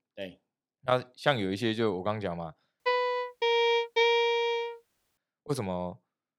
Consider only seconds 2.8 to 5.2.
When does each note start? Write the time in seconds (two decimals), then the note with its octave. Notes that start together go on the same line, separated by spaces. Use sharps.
2.86 B4
3.42 A#4
3.96 A#4